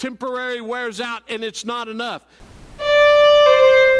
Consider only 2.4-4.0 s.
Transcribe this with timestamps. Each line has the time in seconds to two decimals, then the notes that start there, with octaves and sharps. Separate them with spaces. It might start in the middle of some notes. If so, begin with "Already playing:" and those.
2.81 D5
3.46 C5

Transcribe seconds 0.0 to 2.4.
temporary wears out and it's not enough.